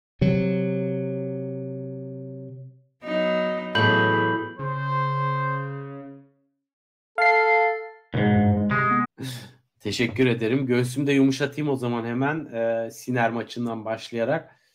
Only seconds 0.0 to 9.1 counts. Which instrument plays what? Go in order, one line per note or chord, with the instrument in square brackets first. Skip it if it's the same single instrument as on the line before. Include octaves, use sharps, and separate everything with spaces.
[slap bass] C3 F#3
[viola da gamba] F#3 B3 D#4
[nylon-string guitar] A2 E3 [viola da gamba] F#3 B3 G#4 [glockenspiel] B5 G6 F#7
[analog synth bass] C#3 [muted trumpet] C5
[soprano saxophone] A4 [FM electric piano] F5 C7
[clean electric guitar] D#2 G#2 [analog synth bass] B2
[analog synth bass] G2
G#3
[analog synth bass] C3 [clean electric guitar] G#3
[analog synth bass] B3